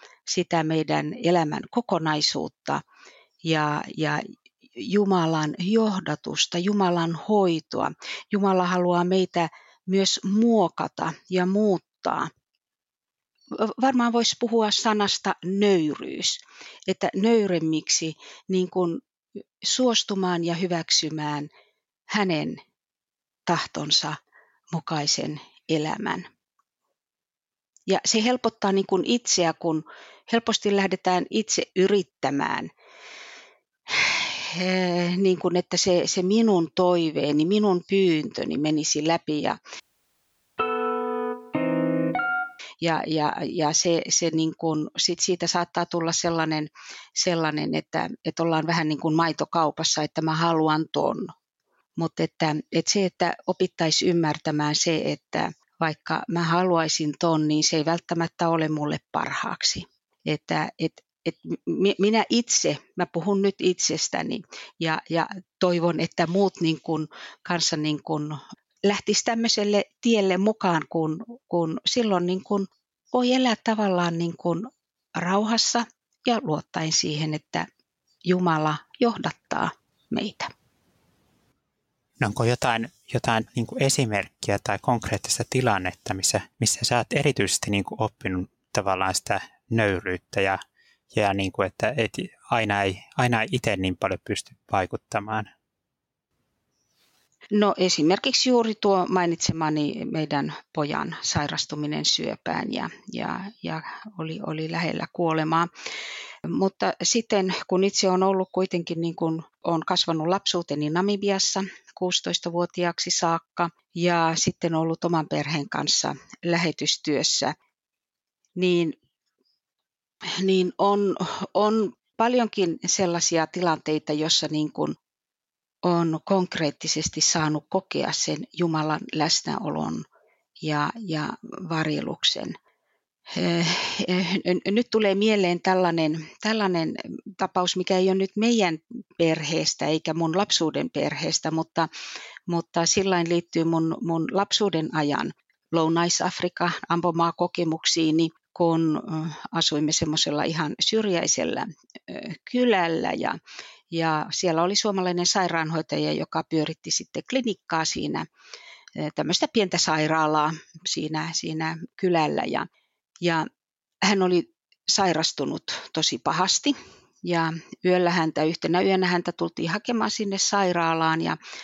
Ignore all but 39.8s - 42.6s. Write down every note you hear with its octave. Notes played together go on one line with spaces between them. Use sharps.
B3 A4 E6
E3 C4 D#4
F#5 F6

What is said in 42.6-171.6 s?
ja, ja, ja se, se niin kuin, sit siitä saattaa tulla sellainen, sellainen että, että ollaan vähän niin kuin maitokaupassa, että mä haluan ton. Mutta että, että se, että opittaisi ymmärtämään se, että vaikka mä haluaisin ton, niin se ei välttämättä ole mulle parhaaksi. Että et, et minä itse, mä puhun nyt itsestäni ja, ja toivon, että muut niin kun, kanssa niin kun lähtisi tämmöiselle tielle mukaan, kun, kun silloin niin kun voi elää tavallaan niin kun rauhassa ja luottaen siihen, että Jumala johdattaa meitä. No onko jotain, jotain niin kuin esimerkkiä tai konkreettista tilannetta, missä, missä sä oot erityisesti niin kuin oppinut tavallaan sitä nöyryyttä ja ja niin kuin, että, että aina ei, aina ei itse niin paljon pysty vaikuttamaan. No esimerkiksi juuri tuo mainitsemani meidän pojan sairastuminen syöpään ja, ja, ja oli, oli lähellä kuolemaa. Mutta sitten kun itse on ollut kuitenkin niin kuin on kasvanut lapsuuteni Namibiassa 16-vuotiaaksi saakka ja sitten ollut oman perheen kanssa lähetystyössä, niin niin on, on paljonkin sellaisia tilanteita, jossa niin on konkreettisesti saanut kokea sen Jumalan läsnäolon ja, ja varjeluksen. Eh, nyt tulee mieleen tällainen, tällainen tapaus, mikä ei ole nyt meidän perheestä eikä mun lapsuuden perheestä, mutta, mutta sillain liittyy mun, mun lapsuuden ajan Lounais-Afrika ampomaa kokemuksiini kun asuimme semmoisella ihan syrjäisellä kylällä ja, ja siellä oli suomalainen sairaanhoitaja, joka pyöritti sitten klinikkaa siinä, tämmöistä pientä sairaalaa siinä, siinä kylällä ja, ja hän oli sairastunut tosi pahasti ja yöllä häntä, yhtenä yönä häntä tultiin hakemaan sinne sairaalaan ja